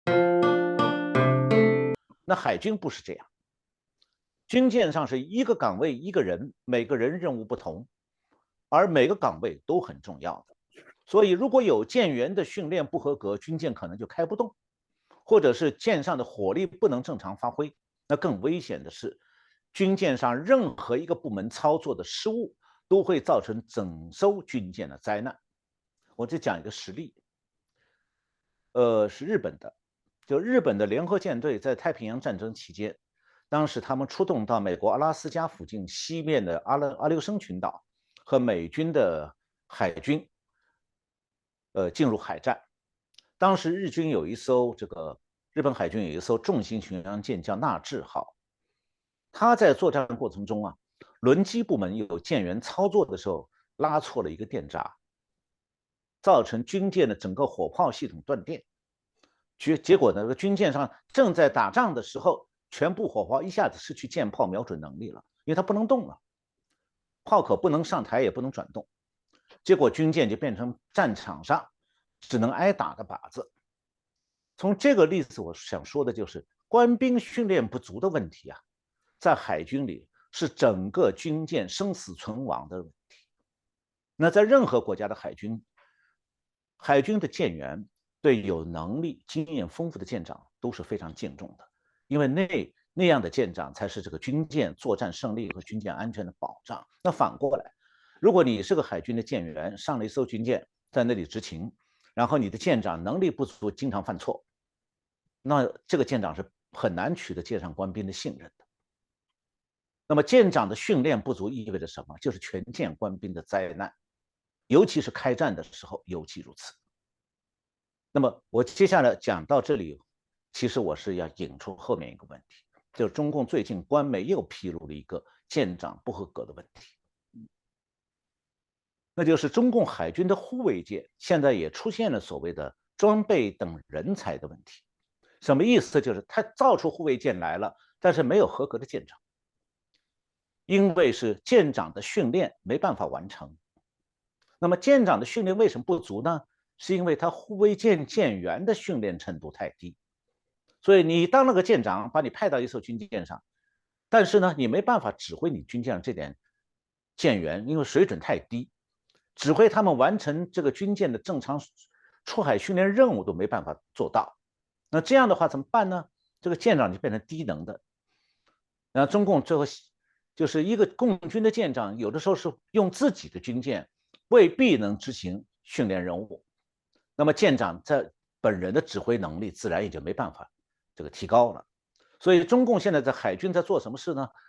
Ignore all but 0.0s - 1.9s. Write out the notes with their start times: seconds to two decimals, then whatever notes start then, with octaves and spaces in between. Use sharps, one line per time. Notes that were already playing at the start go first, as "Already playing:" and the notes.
0.07 F3
0.43 D4
0.79 D4
1.15 C3
1.51 A3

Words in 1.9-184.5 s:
那海军不是这样，军舰上是一个岗位一个人，每个人任务不同，而每个岗位都很重要的。所以如果有舰员的训练不合格，军舰可能就开不动，或者是舰上的火力不能正常发挥。那更危险的是，军舰上任何一个部门操作的失误，都会造成整艘军舰的灾难。我就讲一个实例。呃，是日本的，就日本的联合舰队在太平洋战争期间，当时他们出动到美国阿拉斯加附近西面的阿勒阿留申群岛，和美军的海军，呃，进入海战。当时日军有一艘这个日本海军有一艘重型巡洋舰叫纳智号，他在作战过程中啊，轮机部门有舰员操作的时候拉错了一个电闸。造成军舰的整个火炮系统断电，结结果呢，这个军舰上正在打仗的时候，全部火炮一下子失去舰炮瞄准能力了，因为它不能动了，炮口不能上台，也不能转动，结果军舰就变成战场上只能挨打的靶子。从这个例子，我想说的就是官兵训练不足的问题啊，在海军里是整个军舰生死存亡的问题。那在任何国家的海军。海军的舰员对有能力、经验丰富的舰长都是非常敬重的，因为那那样的舰长才是这个军舰作战胜利和军舰安全的保障。那反过来，如果你是个海军的舰员，上了一艘军舰，在那里执勤，然后你的舰长能力不足，经常犯错，那这个舰长是很难取得舰上官兵的信任的。那么舰长的训练不足意味着什么？就是全舰官兵的灾难，尤其是开战的时候尤其如此。那么我接下来讲到这里，其实我是要引出后面一个问题，就中共最近官媒又披露了一个舰长不合格的问题，那就是中共海军的护卫舰现在也出现了所谓的装备等人才的问题。什么意思？就是他造出护卫舰来了，但是没有合格的舰长。因为是舰长的训练没办法完成，那么舰长的训练为什么不足呢？是因为他护卫舰舰员的训练程度太低，所以你当了个舰长，把你派到一艘军舰上，但是呢，你没办法指挥你军舰上这点舰员，因为水准太低，指挥他们完成这个军舰的正常出海训练任务都没办法做到。那这样的话怎么办呢？这个舰长就变成低能的。然后中共最后。就是一个共军的舰长，有的时候是用自己的军舰，未必能执行训练任务。那么舰长在本人的指挥能力自然也就没办法这个提高了。所以中共现在在海军在做什么事呢？